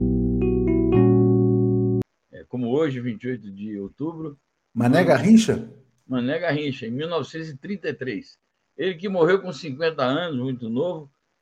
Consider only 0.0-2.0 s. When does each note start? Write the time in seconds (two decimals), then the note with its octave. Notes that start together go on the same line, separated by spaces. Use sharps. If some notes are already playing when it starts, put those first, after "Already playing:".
Already playing: A#1 A#2 F#3 B3 E4 G4
0.42 F#4
0.67 E4
0.92 A#2 G3 C#4 F#4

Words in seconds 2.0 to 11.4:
é, como hoje, 28 de outubro. Mané Garrincha? Mané Garrincha, em 1933. Ele que morreu com 50 anos, muito novo,